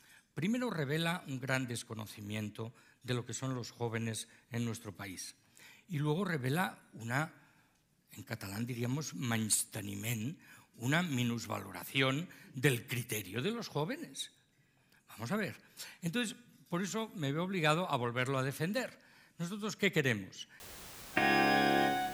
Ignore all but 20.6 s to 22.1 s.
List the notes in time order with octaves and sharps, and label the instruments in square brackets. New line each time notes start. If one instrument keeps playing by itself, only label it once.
[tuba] C#2 [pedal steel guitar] D#4 F4 G4 [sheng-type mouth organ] F#5 [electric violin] G5 G#6